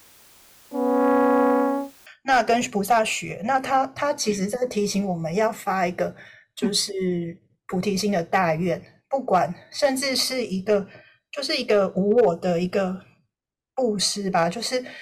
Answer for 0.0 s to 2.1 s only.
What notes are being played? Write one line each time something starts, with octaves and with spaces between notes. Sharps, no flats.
B3 C#4